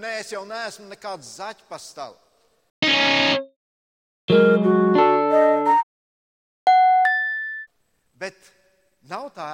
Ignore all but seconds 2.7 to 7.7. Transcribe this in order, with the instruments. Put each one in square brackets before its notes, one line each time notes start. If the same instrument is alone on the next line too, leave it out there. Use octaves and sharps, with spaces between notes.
[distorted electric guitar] C#4 D#4
[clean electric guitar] F#3 G#3 [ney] A#4
[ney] F#4
[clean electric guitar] D4 A4
[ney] D#5
A#5
[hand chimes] F#5
A6